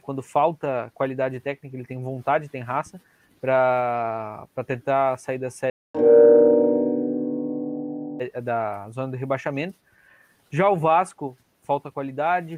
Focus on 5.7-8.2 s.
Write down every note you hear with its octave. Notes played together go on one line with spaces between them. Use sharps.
B2 D3 D#3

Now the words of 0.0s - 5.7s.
Quando falta qualidade técnica, ele tem vontade, tem raça para tentar sair da,